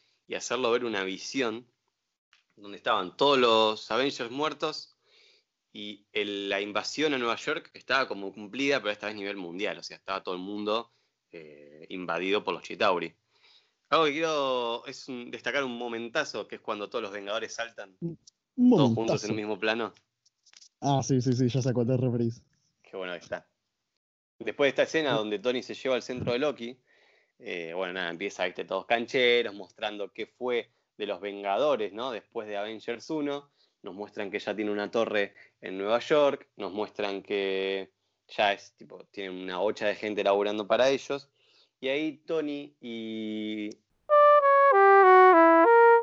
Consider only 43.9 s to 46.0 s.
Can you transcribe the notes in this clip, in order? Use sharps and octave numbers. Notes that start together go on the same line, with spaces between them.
D5
C#5
G4
F#4
E4
A#4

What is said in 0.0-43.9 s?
y hacerlo ver una visión donde estaban todos los Avengers muertos y la invasión a Nueva York estaba como cumplida, pero esta vez a nivel mundial, o sea, estaba todo el mundo eh, invadido por los Chitauri. Algo que quiero es destacar un momentazo, que es cuando todos los Vengadores saltan todos juntos en el mismo plano. Ah, sí, sí, sí, ya sacó te referís. Qué bueno que está. Después de esta escena donde Tony se lleva al centro de Loki, eh, bueno, nada, empieza, viste, todos cancheros, mostrando qué fue de los Vengadores, ¿no? Después de Avengers 1, nos muestran que ya tiene una torre en Nueva York, nos muestran que ya es, tipo, tiene una hocha de gente laburando para ellos, y ahí Tony y